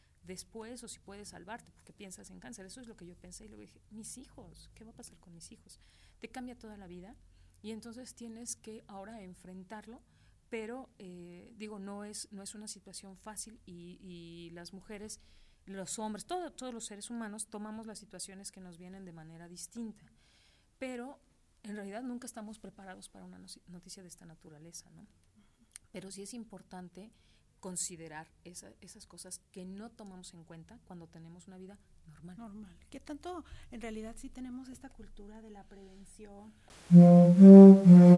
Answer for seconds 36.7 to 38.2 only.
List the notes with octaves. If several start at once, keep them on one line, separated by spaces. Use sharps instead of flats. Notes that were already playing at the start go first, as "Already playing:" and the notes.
F3
G3
F3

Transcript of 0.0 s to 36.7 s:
después o si puedes salvarte, porque piensas en cáncer. Eso es lo que yo pensé y luego dije, mis hijos, ¿qué va a pasar con mis hijos? Te cambia toda la vida y entonces tienes que ahora enfrentarlo, pero eh, digo, no es, no es una situación fácil y, las mujeres, los hombres, todos los seres humanos tomamos las situaciones que nos vienen de manera distinta, pero en realidad nunca estamos preparados para una noticia de esta naturaleza, ¿no? Pero sí es importante considerar esas cosas que no tomamos en cuenta cuando tenemos una vida normal. Normal. ¿Qué tanto en realidad sí tenemos esta cultura de la prevención